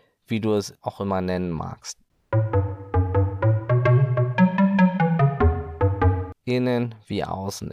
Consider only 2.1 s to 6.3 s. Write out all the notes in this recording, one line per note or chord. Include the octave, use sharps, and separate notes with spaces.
A2
G2
F#2
G2
A2
B2
B2
C#3
B2
F#3
G3
F#3
E3
C#3
E2
G2
F#2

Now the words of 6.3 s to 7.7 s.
Innen wie außen.